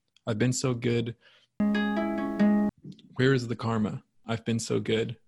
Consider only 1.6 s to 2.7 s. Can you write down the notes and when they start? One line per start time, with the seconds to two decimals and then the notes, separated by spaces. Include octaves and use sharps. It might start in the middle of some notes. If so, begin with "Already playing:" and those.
Already playing: G#3 C#4
1.74 G#4
1.96 E4
2.18 C#4
2.39 G#3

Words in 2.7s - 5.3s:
Where is the karma? I've been so good.